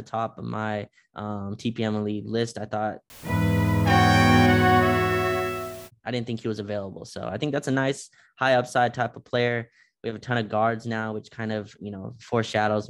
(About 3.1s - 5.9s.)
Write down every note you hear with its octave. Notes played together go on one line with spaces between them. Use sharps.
E2 G#2 B4
B3 F#4 C#5 G5
F#5
E5